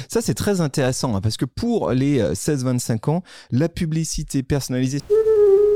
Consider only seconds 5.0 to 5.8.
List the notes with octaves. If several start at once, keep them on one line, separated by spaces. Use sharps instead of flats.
G#4
A4
A4
G#4
G4
G#4